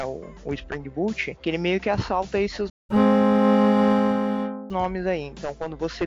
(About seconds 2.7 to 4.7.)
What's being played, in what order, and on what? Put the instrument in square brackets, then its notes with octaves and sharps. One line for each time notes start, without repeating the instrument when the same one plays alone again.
[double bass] G#3 C4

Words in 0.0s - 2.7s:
o, o Spring Boot, que ele meio que assalta esses